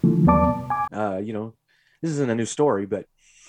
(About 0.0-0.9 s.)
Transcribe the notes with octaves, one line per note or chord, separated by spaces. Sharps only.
D3 E3 F3 A3
D#2 F#3 B3 D5 A5 D6
B2
G#5 D6